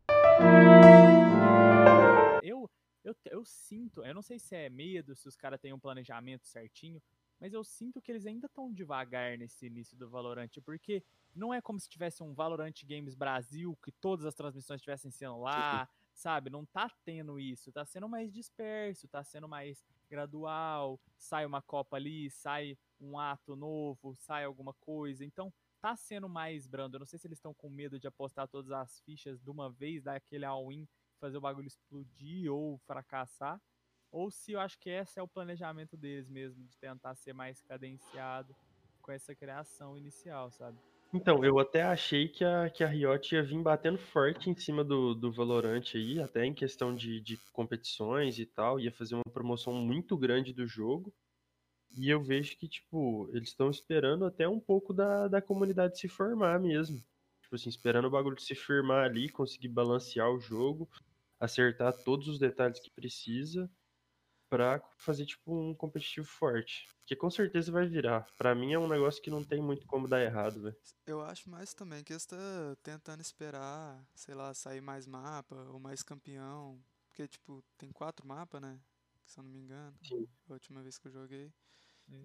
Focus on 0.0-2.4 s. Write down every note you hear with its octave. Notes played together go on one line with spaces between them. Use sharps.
D5
E5
F3 A#3 E4 E5
E5
A2 G3 D4 F4
D5
C5
A#4
A4